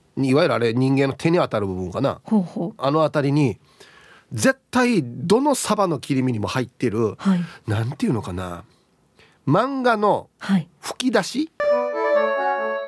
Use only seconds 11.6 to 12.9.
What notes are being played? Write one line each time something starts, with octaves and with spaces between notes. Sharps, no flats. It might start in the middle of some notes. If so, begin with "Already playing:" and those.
Already playing: D5
B3
E4 A4
D5
A3 C#5
C#4 F#4
A3